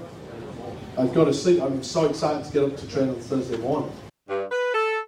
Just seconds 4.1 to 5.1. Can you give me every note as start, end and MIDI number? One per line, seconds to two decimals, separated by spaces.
4.28 4.43 43
4.51 4.72 71
4.73 4.98 69